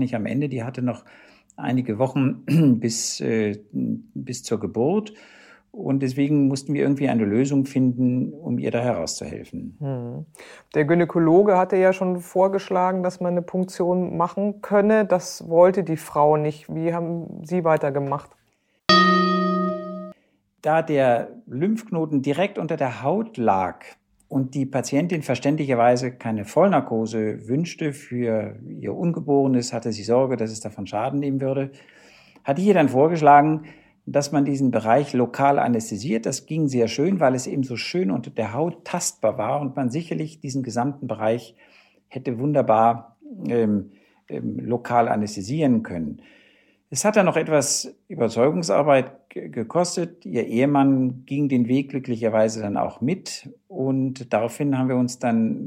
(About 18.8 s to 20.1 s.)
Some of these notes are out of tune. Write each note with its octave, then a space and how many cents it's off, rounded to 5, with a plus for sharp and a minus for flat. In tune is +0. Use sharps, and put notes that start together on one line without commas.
F#3 +0 F4 -35 D#5 +0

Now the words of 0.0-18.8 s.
nicht am Ende. Die hatte noch einige Wochen bis, äh, bis zur Geburt. Und deswegen mussten wir irgendwie eine Lösung finden, um ihr da herauszuhelfen. Hm. Der Gynäkologe hatte ja schon vorgeschlagen, dass man eine Punktion machen könne. Das wollte die Frau nicht. Wie haben Sie weitergemacht?